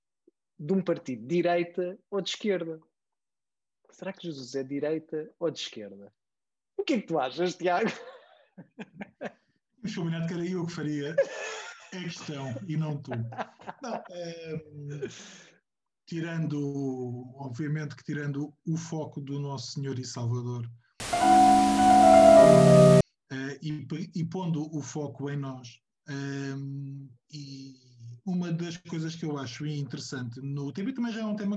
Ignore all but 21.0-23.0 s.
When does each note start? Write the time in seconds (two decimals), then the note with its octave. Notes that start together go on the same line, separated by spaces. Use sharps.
21.13 F5
21.20 G#3 C#4 E4 F#5
21.78 F#5
21.90 F5
22.02 E5
22.14 F5
22.27 E5
22.36 C#3 F3 A#3 D4 G4 D#5
22.65 D#5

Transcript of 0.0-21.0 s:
de um partido de direita ou de esquerda. Será que Jesus é de direita ou de esquerda? O que é que tu achas, Tiago? Mas combinado que era eu que faria a questão e não tu. Não, é, tirando, obviamente que tirando o foco do nosso Senhor e Salvador